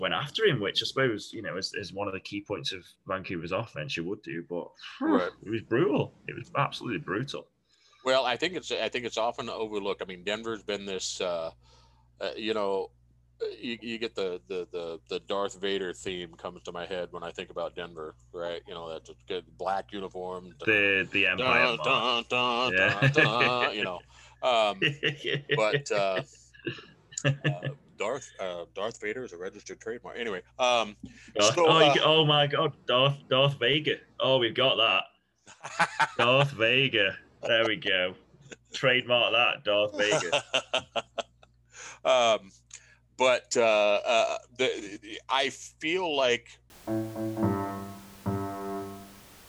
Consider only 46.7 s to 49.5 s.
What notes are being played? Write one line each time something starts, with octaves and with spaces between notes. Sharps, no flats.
A2
A2
A2
G2
G2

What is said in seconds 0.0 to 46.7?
went after him, which I suppose you know is, is one of the key points of Vancouver's offense. You would do, but Right. it was brutal. It was absolutely brutal. Well, I think it's I think it's often overlooked. I mean, Denver's been this, uh, uh, you know, you, you get the, the the the Darth Vader theme comes to my head when I think about Denver, right? You know that good black uniform, the the Empire, dun, dun, dun, yeah. you know. Um, but uh, uh, Darth uh, Darth Vader is a registered trademark. Anyway, um, Darth, so, oh, uh, oh, my God, Darth Darth Vader. Oh, we've got that. Darth Vader. There we go. Trademark that, Darth Vader. um, but uh, uh, the, I feel like